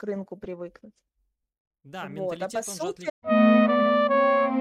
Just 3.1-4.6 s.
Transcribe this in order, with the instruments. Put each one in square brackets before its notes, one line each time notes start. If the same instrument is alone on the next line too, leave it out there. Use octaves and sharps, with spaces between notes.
[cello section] A3 B3 [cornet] D#5
[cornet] D5
[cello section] A#3 C4 [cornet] C#5